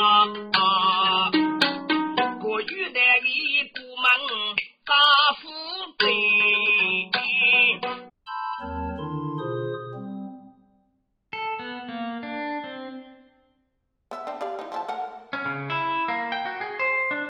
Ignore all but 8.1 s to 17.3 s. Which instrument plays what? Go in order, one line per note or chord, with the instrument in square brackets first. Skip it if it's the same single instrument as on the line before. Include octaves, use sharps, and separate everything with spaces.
[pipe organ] A5 B5 C6 E6 G6
D#2 F#3 C4 A#4 C#5 A5
D3 D#3 D4 E4 C6
B2 F4 G#4 C5 D#6
G3 C4
[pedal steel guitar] A4
B3
A#3
D4
C4
[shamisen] B3 E5
C4 D4
G4 D5 F5
D#4 E4
F3 E5 A5
A3 A#4 F#5
[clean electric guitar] C#4
C#3
E4
A#3
G5
F#4
G#4
C5
D4